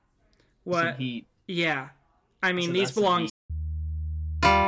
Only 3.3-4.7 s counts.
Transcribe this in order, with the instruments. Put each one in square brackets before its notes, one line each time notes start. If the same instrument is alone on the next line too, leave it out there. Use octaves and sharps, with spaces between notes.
[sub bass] D#2
[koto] G3 F4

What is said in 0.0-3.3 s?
what? heat. Yeah, I mean So these belong heat.